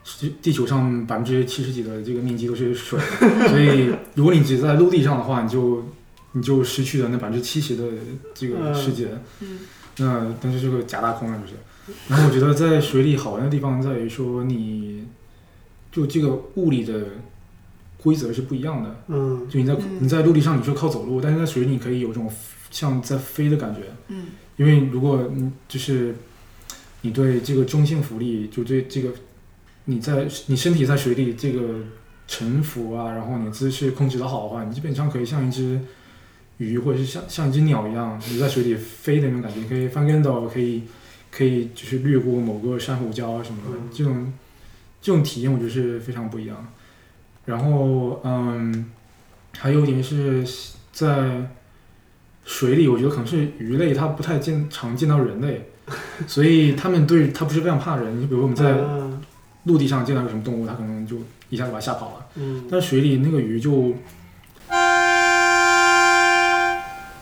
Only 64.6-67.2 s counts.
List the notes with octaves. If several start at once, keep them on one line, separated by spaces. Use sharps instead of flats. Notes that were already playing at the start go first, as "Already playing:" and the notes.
F4 F5 G5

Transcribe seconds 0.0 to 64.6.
地地球上百分之七十几的这个面积都是水，所以 如果你只在陆地上的话，你就你就失去了那百分之七十的这个世界。嗯那但是这个假大空了，就是。然后我觉得在水里好玩的地方在于说你，就这个物理的规则是不一样的。嗯就你在嗯你在陆地上你说靠走路，但是在水里你可以有种像在飞的感觉。嗯因为如果你就是你对这个中性浮力，就对这个你在你身体在水里这个沉浮啊，然后你姿势控制的好的话，你基本上可以像一只鱼或者是像像一只鸟一样，你在水里飞的那种感觉，你可以翻跟斗，可以可以就是掠过某个珊瑚礁啊什么的，嗯这种这种体验我觉得是非常不一样。然后嗯，还有一点是在水里，我觉得可能是鱼类它不太见常见到人类，所以他们对它不是非常怕人。你比如我们在嗯陆地上见到有什么动物，它可能就一下子把它吓跑了。嗯但水里那个鱼就，